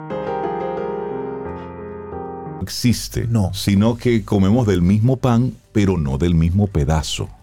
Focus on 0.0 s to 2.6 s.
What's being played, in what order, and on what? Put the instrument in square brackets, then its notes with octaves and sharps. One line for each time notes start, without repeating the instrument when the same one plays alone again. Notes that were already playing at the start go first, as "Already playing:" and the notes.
Already playing: [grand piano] D#3
[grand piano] C2 [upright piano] G#4 C5
[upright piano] G4 A#4
[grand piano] F3 [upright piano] F4 G#4
[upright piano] G#4 C5
[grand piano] G#3 [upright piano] G4 A#4
[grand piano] C3
F2
G#3
[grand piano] F2 [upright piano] G4 A#4
[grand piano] D#3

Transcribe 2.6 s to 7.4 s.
existe, No. sino que comemos del mismo pan, pero no del mismo pedazo.